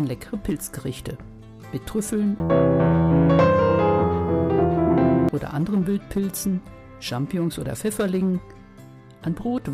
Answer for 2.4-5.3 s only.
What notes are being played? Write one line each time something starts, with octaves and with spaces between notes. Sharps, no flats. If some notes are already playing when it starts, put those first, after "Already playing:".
Already playing: E2
C3 E3 C#5
E2
C#3 E3
C#5
G2 C5
A#4
E3
G#4
F2
C3 E3
G4
E2 F4
E4
C3 F3
C4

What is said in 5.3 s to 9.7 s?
oder anderen Wildpilzen, Champignons oder Pfefferlingen, an Brot,